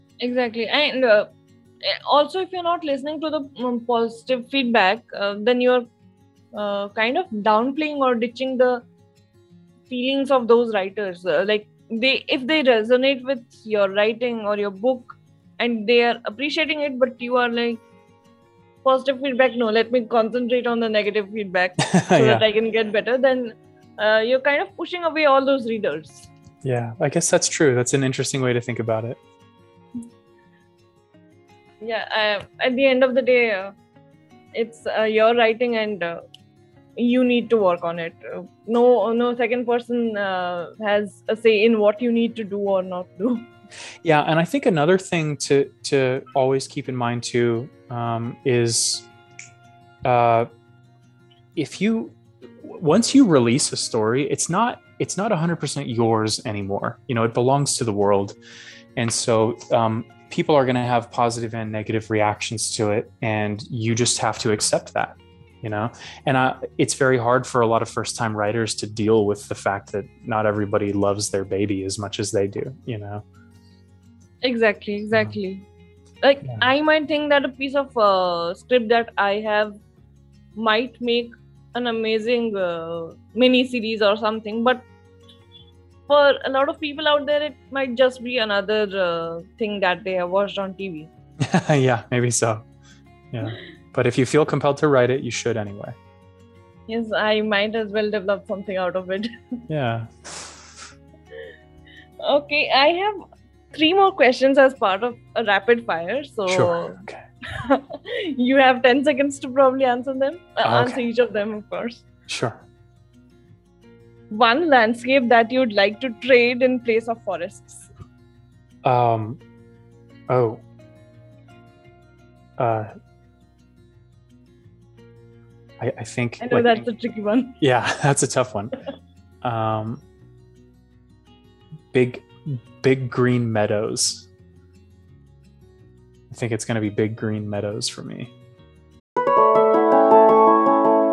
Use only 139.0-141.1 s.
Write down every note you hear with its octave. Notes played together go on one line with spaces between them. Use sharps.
B4
C#5
A3 D5
A3 E5
E4 F#5
C#4 G5
A3 A5
A3 C#6
E4
C#4
A3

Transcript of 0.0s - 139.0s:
Exactly, and uh, also if you're not listening to the um, positive feedback, uh, then you're uh, kind of downplaying or ditching the feelings of those writers. Uh, like they, if they resonate with your writing or your book, and they are appreciating it, but you are like positive feedback. No, let me concentrate on the negative feedback so yeah that I can get better. Then uh, you're kind of pushing away all those readers. yeah i guess that's true that's an interesting way to think about it yeah uh, at the end of the day uh, it's uh, your writing and uh, you need to work on it uh, no no second person uh, has a say in what you need to do or not do Yeah, and I think another thing to to always keep in mind too um, is uh, if you once you release a story, it's not it's not 100% yours anymore. You know, it belongs to the world, and so um, people are going to have positive and negative reactions to it, and you just have to accept that. You know, and uh, it's very hard for a lot of first time writers to deal with the fact that not everybody loves their baby as much as they do. You know. Exactly exactly like Yeah. i might think that a piece of uh, script that i have might make an amazing uh, mini series or something but for a lot of people out there it might just be another uh, thing that they have watched on tv yeah, maybe so. Yeah. But if you feel compelled to write it, you should anyway. yes i might as well develop something out of it Yeah. Okay, I have three more questions as part of a rapid fire. So Sure. Okay. you have 10 seconds to probably answer them. Uh, Okay. Answer each of them, of course. Sure. One landscape that you'd like to trade in place of forests. Um oh. Uh I, I think I know like- that's a tricky one. yeah, that's a tough one. Um big big green meadows. I think it's gonna be big green meadows for me.